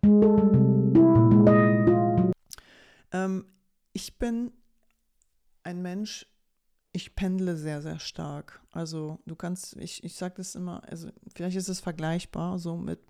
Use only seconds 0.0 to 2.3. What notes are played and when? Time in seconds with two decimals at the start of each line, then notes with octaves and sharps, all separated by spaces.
0.04 G#3
0.22 A4
0.38 G3
0.54 C3
0.95 E4
1.15 A#2
1.31 G#3
1.47 D#5
1.87 F4
2.18 F#3